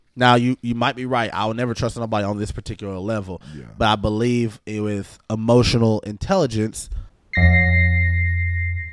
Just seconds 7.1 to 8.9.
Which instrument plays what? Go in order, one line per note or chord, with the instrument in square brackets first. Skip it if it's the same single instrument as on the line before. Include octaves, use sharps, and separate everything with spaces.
[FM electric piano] F2 A#6 C7